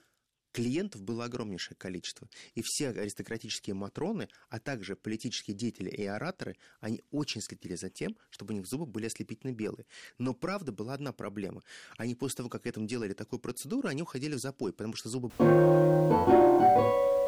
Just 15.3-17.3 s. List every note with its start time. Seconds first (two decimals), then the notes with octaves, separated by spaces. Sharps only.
15.40 D#3 C4 D#4 F4 C#5
16.10 F2 A4 B4
16.27 C3 D4 D#4 F4 F#4
16.59 G3 F#5
16.76 B4 C#5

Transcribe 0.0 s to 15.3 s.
Клиентов было огромнейшее количество. И все аристократические матроны, а также политические деятели и ораторы, они очень следили за тем, чтобы у них зубы были ослепительно белые. Но правда была одна проблема. Они после того, как этому делали такую процедуру, они уходили в запой, потому что зубы